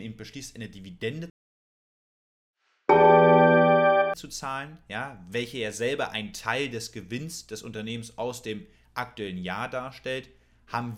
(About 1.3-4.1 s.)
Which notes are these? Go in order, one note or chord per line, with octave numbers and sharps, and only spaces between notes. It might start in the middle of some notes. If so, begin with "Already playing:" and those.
E2 G4 G#4 D5 G5 A5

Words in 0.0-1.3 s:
eben beschließt, eine Dividende